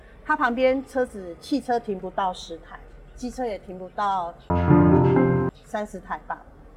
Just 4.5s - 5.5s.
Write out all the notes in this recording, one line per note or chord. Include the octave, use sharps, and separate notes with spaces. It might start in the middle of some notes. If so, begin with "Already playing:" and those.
Already playing: F2
D3 F3
C3
F3 C4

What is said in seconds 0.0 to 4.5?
它旁边车子汽车停不到十台，机车也停不到